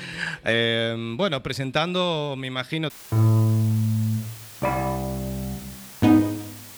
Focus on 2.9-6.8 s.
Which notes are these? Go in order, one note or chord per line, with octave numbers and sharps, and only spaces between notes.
A2
C2 D5 B5
G#2 B3 D#4